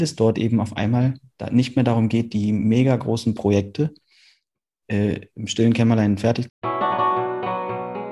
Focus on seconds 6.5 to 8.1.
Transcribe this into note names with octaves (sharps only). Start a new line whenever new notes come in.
B2 C#4 E4
D4 F#4
F#3 B3
D4 F#4
B2
F#3 B3
B2
G#3